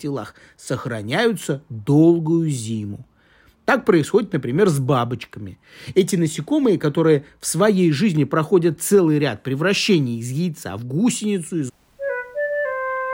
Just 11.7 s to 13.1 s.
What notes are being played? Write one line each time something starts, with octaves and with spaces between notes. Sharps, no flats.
C#5
B4
D5
D5
C5